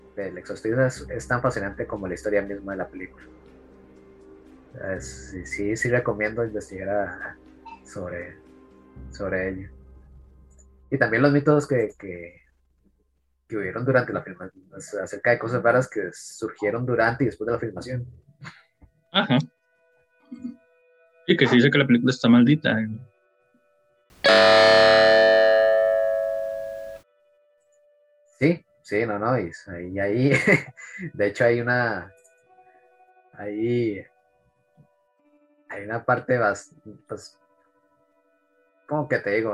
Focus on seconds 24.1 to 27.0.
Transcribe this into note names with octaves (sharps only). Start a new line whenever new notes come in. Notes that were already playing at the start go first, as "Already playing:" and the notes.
C#5 E5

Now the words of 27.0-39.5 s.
Sí, sí, no, no, y ahí, de hecho hay una, ahí, hay una parte bastante, pues, ¿cómo que te digo?